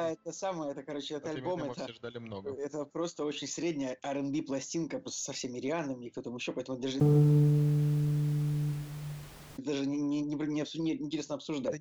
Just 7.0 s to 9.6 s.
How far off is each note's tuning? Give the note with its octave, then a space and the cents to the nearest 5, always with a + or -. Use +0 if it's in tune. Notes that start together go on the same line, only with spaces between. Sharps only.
D3 +10